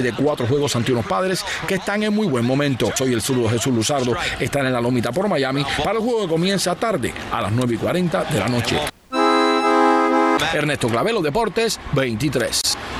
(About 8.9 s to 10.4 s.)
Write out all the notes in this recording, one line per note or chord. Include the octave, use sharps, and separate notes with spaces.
C4 E4 G#4 E6
C4 E4 G#4
C4 E4 G#4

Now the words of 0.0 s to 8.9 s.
de cuatro juegos ante unos padres que están en muy buen momento. Soy el zurdo Jesús Luzardo, están en la lomita por Miami para el juego que comienza tarde a las 9 y 40 de la noche.